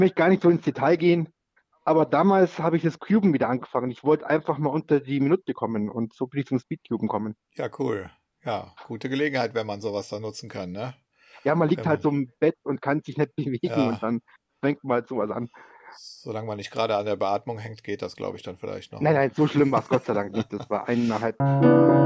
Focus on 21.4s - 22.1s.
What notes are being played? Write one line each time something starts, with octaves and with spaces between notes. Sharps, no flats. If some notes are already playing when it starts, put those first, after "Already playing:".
Already playing: C#3
E3 B3 D4
C#3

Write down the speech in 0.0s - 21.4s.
möchte gar nicht so ins Detail gehen. Aber damals habe ich das Cuben wieder angefangen. Ich wollte einfach mal unter die Minute kommen und so bin ich zum Speedcuben kommen. Ja, cool. Ja, gute Gelegenheit, wenn man sowas da nutzen kann, ne? Ja, man liegt Wenn halt so im Bett und kann sich nicht bewegen Ja. und dann fängt man halt sowas an. Solange man nicht gerade an der Beatmung hängt, geht das, glaube ich, dann vielleicht noch. Nein, nein, so schlimm war es Gott sei Dank nicht. Das war eineinhalb